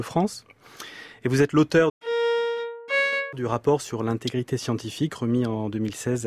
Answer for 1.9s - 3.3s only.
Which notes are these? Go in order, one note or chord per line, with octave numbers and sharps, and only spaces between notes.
A#4
C#5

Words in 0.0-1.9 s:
France. Et vous êtes l'auteur